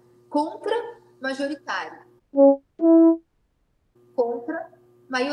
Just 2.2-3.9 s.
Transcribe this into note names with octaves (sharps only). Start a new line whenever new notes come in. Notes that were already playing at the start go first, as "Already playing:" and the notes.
C#4
E4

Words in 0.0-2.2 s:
Contra-majoritário.